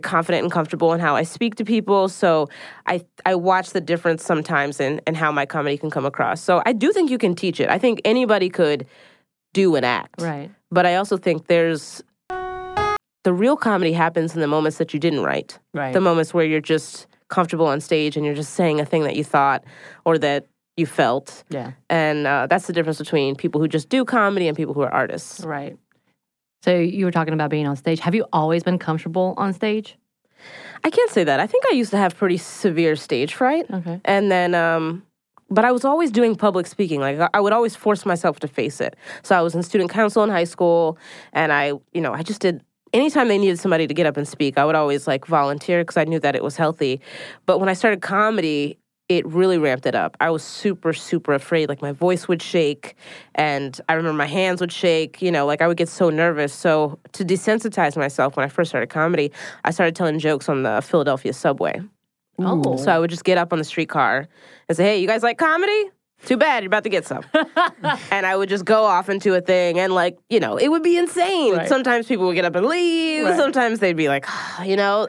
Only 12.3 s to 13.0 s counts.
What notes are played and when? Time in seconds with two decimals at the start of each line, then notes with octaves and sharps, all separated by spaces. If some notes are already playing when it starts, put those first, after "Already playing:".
Already playing: F#4
12.77 G#4